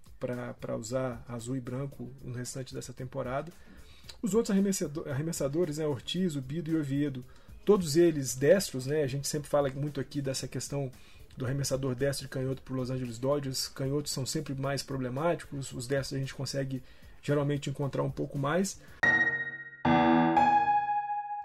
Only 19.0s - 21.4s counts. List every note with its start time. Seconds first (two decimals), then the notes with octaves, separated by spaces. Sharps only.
19.03 A#6
19.85 E2
20.37 G#5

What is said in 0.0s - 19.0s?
para usar azul e branco no restante dessa temporada. Os outros arremessador, arremessadores, né, Ortiz, Bido e Oviedo, todos eles destros, né? A gente sempre fala muito aqui dessa questão do arremessador destro e canhoto para os Los Angeles Dodgers. Canhotos são sempre mais problemáticos, os destros a gente consegue geralmente encontrar um pouco mais,